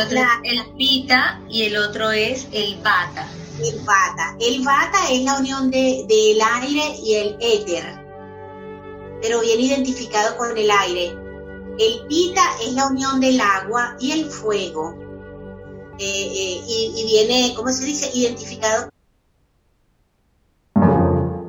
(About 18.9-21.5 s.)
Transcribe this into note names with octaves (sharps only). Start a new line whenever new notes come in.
G2
F#2
C#3
F2